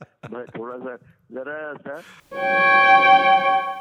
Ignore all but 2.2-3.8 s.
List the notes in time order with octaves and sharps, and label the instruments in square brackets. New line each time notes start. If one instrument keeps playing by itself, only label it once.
[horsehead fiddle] C#5 G5